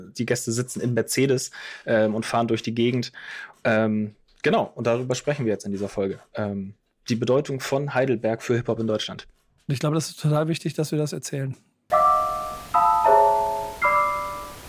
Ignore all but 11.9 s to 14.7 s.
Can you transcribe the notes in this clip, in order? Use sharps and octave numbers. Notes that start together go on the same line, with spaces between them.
D#5 F5 F#5 D6 E6
F5 A5 B5 D#6 E6
G#4 C5 C#5 E5 A5 A#5
D5 B5 D6 E6 F6 C7